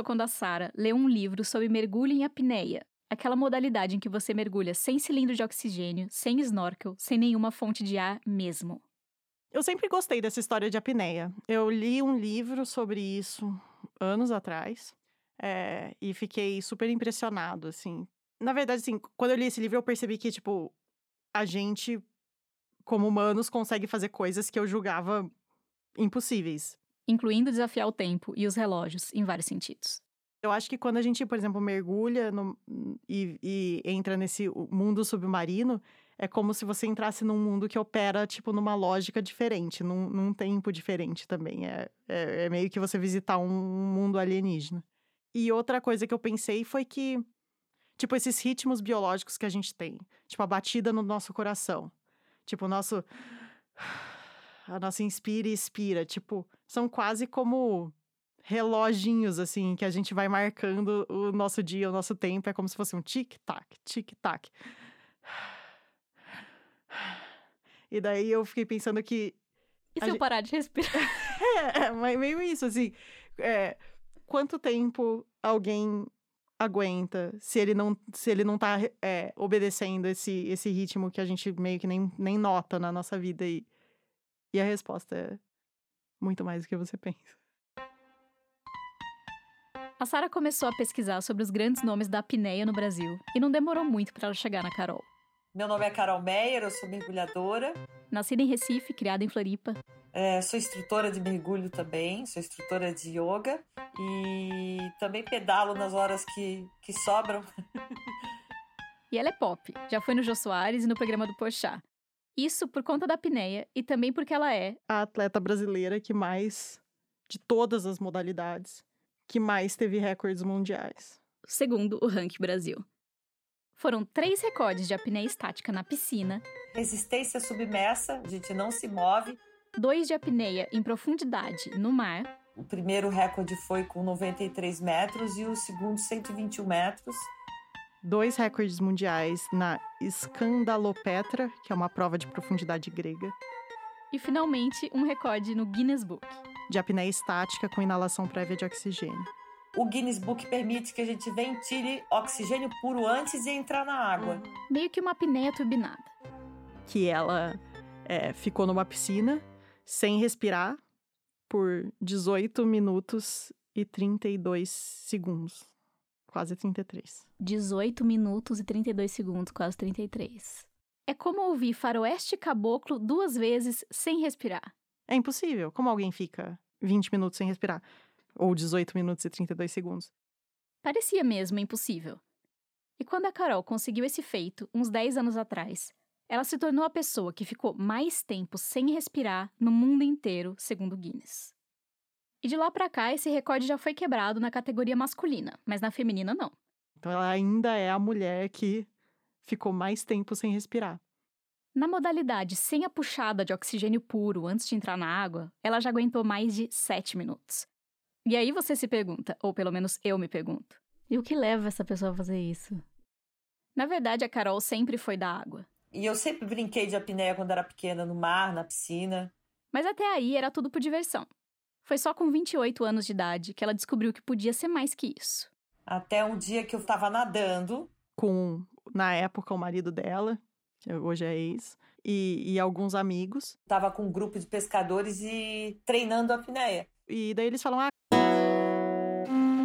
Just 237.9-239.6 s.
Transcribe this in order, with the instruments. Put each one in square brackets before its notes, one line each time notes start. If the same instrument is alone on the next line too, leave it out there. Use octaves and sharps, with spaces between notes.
[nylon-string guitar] F#3 B3 E4
[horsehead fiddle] C4